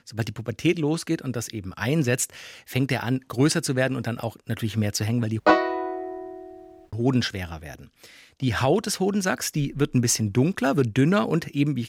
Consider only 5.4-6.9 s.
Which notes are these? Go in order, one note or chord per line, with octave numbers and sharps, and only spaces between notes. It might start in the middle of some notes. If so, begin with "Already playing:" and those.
E4 F#4 B4 D#5